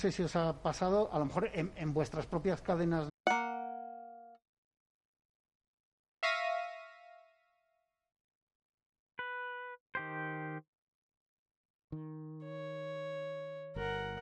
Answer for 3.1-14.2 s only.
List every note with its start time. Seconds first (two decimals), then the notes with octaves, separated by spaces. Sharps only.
3.27 A#3 F#5
6.23 E5 F5 C#6 A#6 B6 D#7
9.19 B4
9.95 D#3 G4 C5
11.92 D#3
12.44 C#5
13.76 G1 A#4 F#5